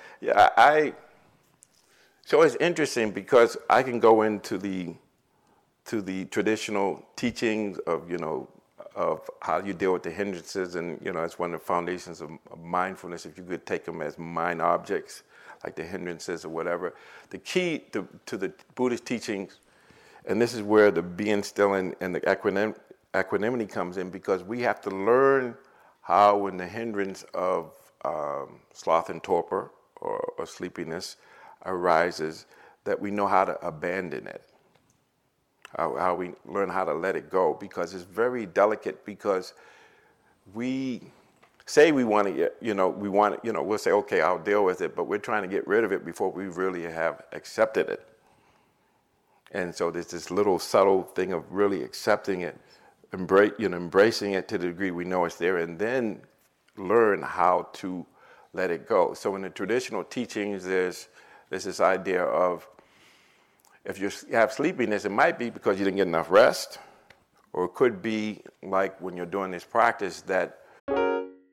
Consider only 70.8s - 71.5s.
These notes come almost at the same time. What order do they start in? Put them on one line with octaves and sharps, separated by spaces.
C#4 G#4 F#4 A#4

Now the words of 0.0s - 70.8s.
Yeah, I, so it's interesting because I can go into the to the traditional teachings of you know of how you deal with the hindrances, and you know it's one of the foundations of, mindfulness. If you could take them as mind objects, like the hindrances or whatever, the key to, to the Buddhist teachings, and this is where the being still and, and the equanim, equanimity comes in, because we have to learn how, when the hindrance of um, sloth and torpor or, or sleepiness arises, that we know how to abandon it how, how we learn how to let it go because it's very delicate because we say we want to you know we want you know we'll say okay i'll deal with it but we're trying to get rid of it before we really have accepted it. And so there's this little subtle thing of really accepting it embrace you know embracing it to the degree we know it's there and then learn how to let it go. So in the traditional teachings there's there's this idea of if you have sleepiness, it might be because you didn't get enough rest, or it could be like when you're doing this practice that